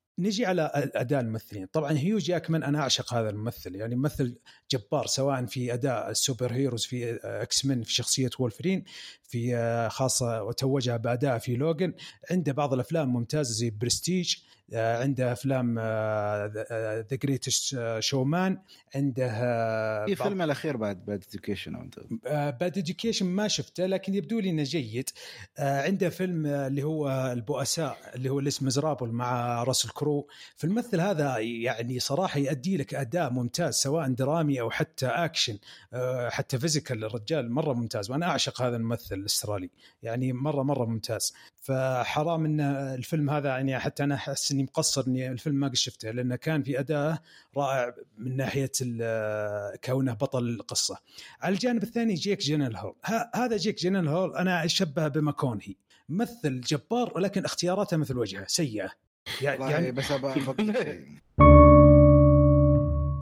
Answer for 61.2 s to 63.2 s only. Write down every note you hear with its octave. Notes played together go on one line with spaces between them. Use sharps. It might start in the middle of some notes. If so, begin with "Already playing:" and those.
D2 C#3 D4 D5 C#6